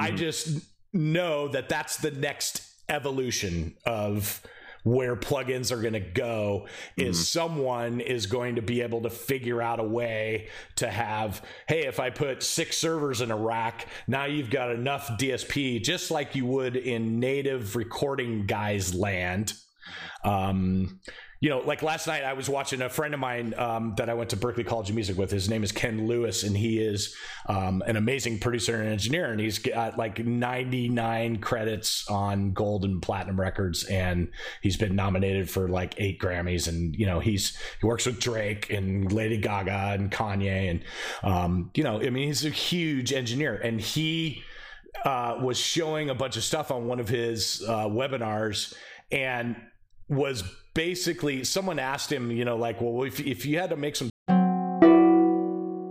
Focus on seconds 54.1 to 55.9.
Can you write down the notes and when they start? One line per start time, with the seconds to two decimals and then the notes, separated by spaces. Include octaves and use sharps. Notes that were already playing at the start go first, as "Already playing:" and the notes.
54.28 F#3 C4
54.82 E4 F#4 B4 D5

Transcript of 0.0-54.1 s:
i just know that that's the next evolution of where plugins are going to go is mm-hmm. someone is going to be able to figure out a way to have hey if i put six servers in a rack now you've got enough dsp just like you would in native recording guys land um, you know, like last night I was watching a friend of mine um, that I went to Berklee College of Music with. His name is Ken Lewis, and he is um, an amazing producer and engineer. And he's got like 99 credits on gold and platinum records, and he's been nominated for like eight Grammys. And you know, he's he works with Drake and Lady Gaga and Kanye, and um, you know, I mean, he's a huge engineer, and he. Uh, was showing a bunch of stuff on one of his uh, webinars, and was basically someone asked him, you know, like, well, if, if you had to make some